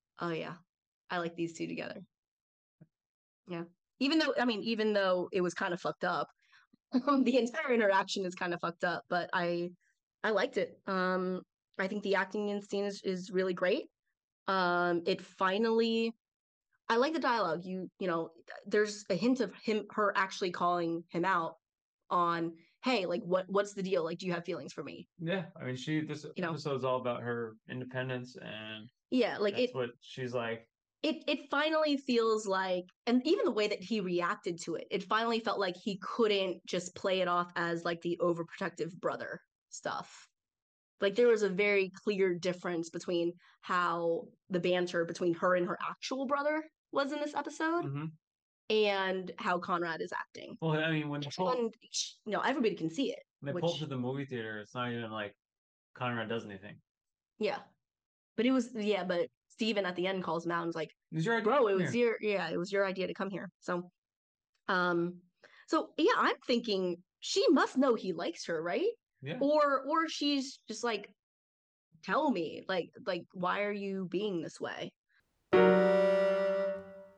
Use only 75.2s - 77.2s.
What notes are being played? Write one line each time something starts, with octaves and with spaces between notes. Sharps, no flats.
F#3 G3 A#4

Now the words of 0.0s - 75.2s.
oh yeah, I like these two together. Yeah. Even though, I mean, even though it was kind of fucked up, the entire interaction is kind of fucked up, but I I liked it. Um, I think the acting in scene is, is really great. Um, it finally I like the dialogue. You you know, there's a hint of him her actually calling him out on, hey, like what what's the deal? Like, do you have feelings for me? Yeah. I mean, she, this You know. episode's all about her independence, and Yeah, like that's it what she's like. It it finally feels like and even the way that he reacted to it it finally felt like he couldn't just play it off as like the overprotective brother stuff. Like there was a very clear difference between how the banter between her and her actual brother was in this episode hmm and how conrad is acting. Well, I mean, when pull, and you know everybody can see it when they pull to the movie theater, it's not even like Conrad does anything. yeah but it was yeah but steven at the end calls him out and is like Is your idea? bro it was your yeah it was your idea to come here so um so yeah i'm thinking she must know he likes her right Yeah. or or she's just like tell me like like why are you being this way